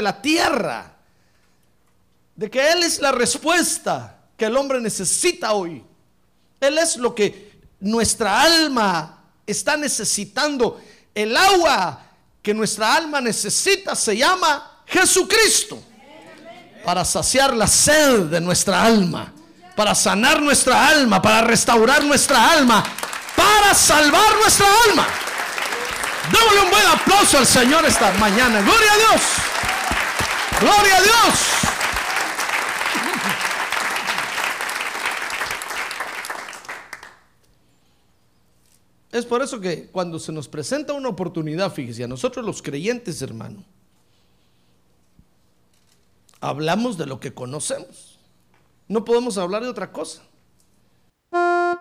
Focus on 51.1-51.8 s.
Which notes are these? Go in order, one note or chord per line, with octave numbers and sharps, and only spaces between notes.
F4